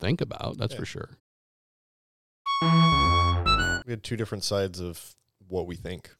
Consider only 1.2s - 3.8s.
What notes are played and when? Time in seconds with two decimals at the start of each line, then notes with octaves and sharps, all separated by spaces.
2.46 C#6
2.62 E3
2.92 C#2
3.05 F2
3.46 G#1 E6
3.58 F1 F#6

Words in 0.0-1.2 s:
think about. That's Yeah. for sure.